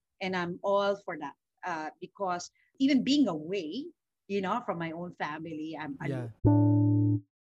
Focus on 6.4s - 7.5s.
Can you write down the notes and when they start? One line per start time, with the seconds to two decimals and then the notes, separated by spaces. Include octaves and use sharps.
6.44 A2 D4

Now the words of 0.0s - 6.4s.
And I'm all for that uh, because even being away, you know, from my own family, I'm, Yeah.